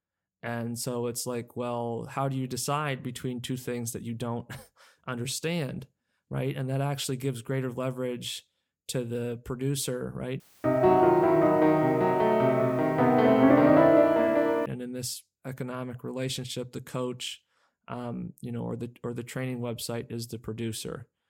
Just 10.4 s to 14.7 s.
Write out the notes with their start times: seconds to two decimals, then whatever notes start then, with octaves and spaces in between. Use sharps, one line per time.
10.64 C3 D#4
10.83 F#3 F#4
11.03 D#3 F4
11.23 D#3 E4
11.42 F#3 D#4
11.62 D#3
11.82 C3
12.01 F#3
12.20 A3
12.40 C3
12.59 C3
12.79 D#3
12.98 C3 B3
13.18 A3
13.25 C4
13.38 C3 C#4
13.50 D4
13.57 D#3
13.67 D#4
13.76 D4 E4
13.97 D4
14.16 A#3
14.35 D4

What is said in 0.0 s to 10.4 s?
And so it's like, well, how do you decide between two things that you don't understand? right? And that actually gives greater leverage to the producer, right?